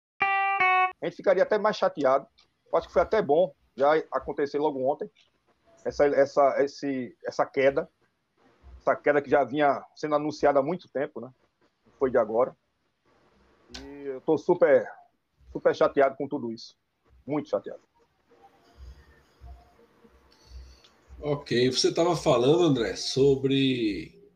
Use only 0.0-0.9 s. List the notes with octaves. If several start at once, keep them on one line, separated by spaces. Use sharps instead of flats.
G4
F#4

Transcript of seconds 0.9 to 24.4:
A gente ficaria até mais chateado. Acho que foi até bom já acontecer logo ontem. Essa, essa, esse, essa queda. Essa queda que já vinha sendo anunciada há muito tempo, né? Foi de agora. E eu tô super, super chateado com tudo isso. Muito chateado. Ok, você estava falando, André, sobre